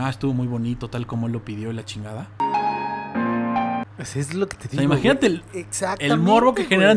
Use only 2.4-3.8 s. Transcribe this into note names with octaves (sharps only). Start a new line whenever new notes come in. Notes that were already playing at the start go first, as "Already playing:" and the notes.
Already playing: C#3 G#3 A#5
G#5
A#2 F3 C4
G5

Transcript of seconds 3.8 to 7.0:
Pues es lo que te sea, digo. imagínate el- El morbo que genera, güey.